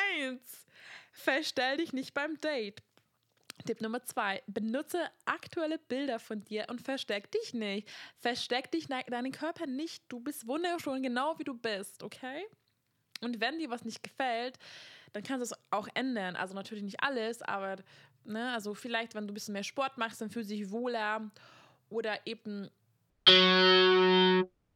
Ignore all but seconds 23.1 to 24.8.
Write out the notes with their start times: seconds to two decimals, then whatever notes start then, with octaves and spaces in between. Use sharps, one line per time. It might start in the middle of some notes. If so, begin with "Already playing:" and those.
23.28 F#3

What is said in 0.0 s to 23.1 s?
eins: Verstell dich nicht beim Date. Tipp Nummer zwei: Benutze aktuelle Bilder von dir und versteck dich nicht. Versteck dich deinen Körper nicht. Du bist wunderschön, genau wie du bist, okay? Und wenn dir was nicht gefällt, dann kannst du es auch ändern. Also natürlich nicht alles, aber ne, also vielleicht, wenn du ein bisschen mehr Sport machst, dann fühlst du dich wohler. Oder eben